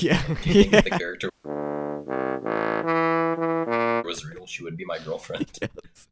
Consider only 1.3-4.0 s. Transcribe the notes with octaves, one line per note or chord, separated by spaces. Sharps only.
D2
C2
A1
E3
E3
A#2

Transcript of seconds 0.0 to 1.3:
yeah. Do you think if the character